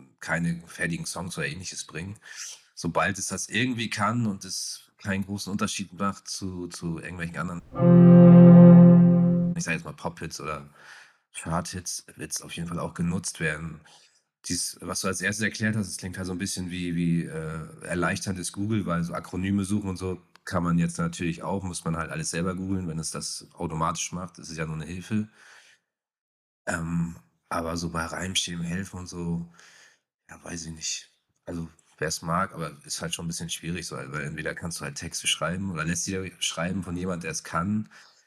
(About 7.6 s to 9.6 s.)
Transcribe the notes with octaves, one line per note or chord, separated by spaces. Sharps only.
C3 F3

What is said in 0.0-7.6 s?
keine fertigen Songs oder ähnliches bringen. Sobald es das irgendwie kann und es keinen großen Unterschied macht zu, zu irgendwelchen anderen,